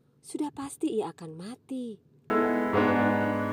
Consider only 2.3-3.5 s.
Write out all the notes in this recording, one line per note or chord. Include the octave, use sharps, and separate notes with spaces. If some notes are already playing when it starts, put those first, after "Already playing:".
Already playing: G#3 B3 E4 A4
G#2 G#3 B3 D4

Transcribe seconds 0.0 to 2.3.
sudah pasti ia akan mati,